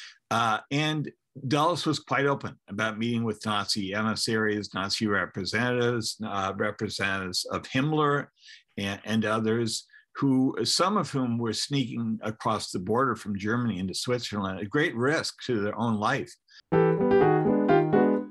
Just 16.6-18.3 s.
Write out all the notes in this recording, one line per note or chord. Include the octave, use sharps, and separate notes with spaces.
E3 G4 A4
G3 B3
G4
D#3 F#4 G#4
G#3 B3 D4
D#3 F4 G4
G#3 B3 D4 F#4